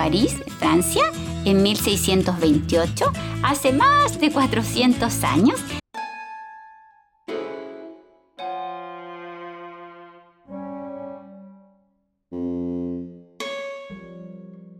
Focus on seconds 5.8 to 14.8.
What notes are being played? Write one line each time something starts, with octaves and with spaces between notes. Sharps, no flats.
G#5 A5
C#4 E4 F#4 G#4 A4 C5
F3 C#5 F#5 G#5
G3 C#4
F2
C#5
F3 G3 A#4